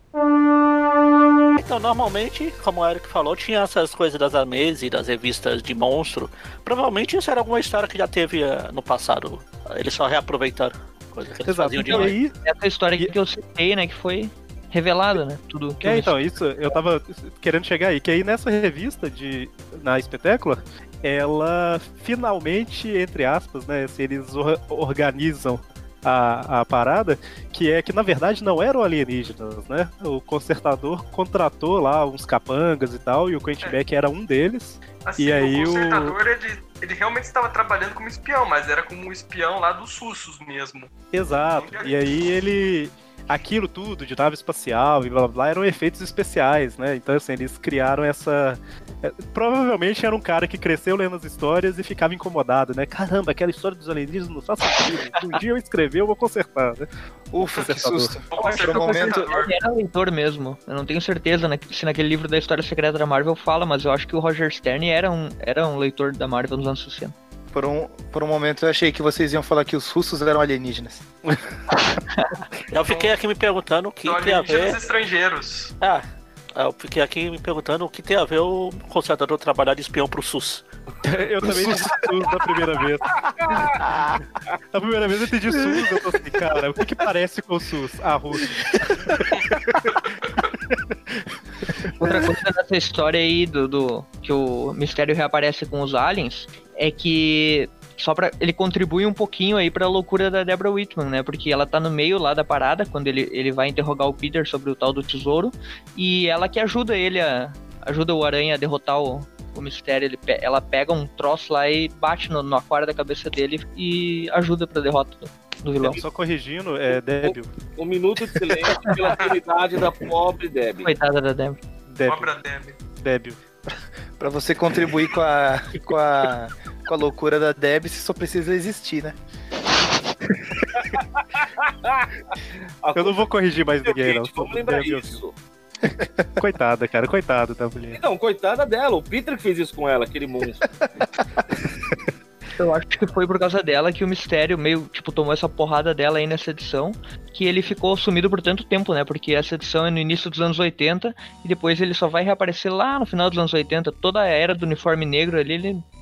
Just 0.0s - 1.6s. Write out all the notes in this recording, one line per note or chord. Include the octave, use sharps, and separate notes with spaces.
D4